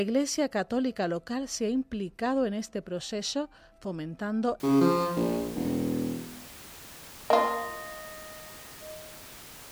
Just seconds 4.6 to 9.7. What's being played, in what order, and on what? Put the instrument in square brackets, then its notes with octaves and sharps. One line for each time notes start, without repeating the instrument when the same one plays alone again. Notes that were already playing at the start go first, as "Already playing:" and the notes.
[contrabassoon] C#3
F3
A#1
E1
[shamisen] A#3 F4 [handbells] D#5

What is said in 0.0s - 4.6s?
Iglesia Católica local se ha implicado en este proceso fomentando